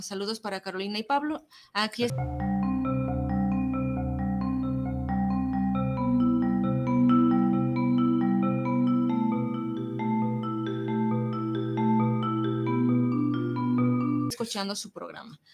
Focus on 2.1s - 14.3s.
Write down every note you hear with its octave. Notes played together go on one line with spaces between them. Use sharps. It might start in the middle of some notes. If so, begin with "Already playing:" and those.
Already playing: C3
D2
G3
C4
C3
D2
G3
C4
C3
D2
G3
C4
C3
D2
G3
C4
G3
C3
B3
E4
G3
C3
B3
E4
G3
C3
B3
E4
G3
C3
B3
E4
A3
B2
E4
G4
A3
B2
E4
G4
A3
B2
E4
G4
A3
B2
E4
G4
B3
B2
D4
F4
B3
B2
D4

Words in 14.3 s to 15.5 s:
escuchando su programa.